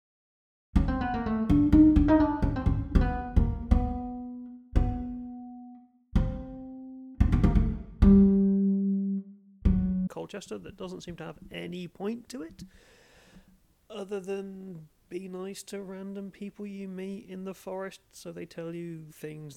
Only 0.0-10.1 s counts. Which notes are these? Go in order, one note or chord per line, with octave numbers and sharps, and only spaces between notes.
C#4
C4
B3
A#3
A3
D4
D#4
D4
D#4
D4
C#4
C4
C#4
C4
B3
A#3
B3
B3
C4
C4
B3
A#3
A3
G3
F#3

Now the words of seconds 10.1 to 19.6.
Colchester that doesn't seem to have any point to it, other than be nice to random people you meet in the forest so they tell you things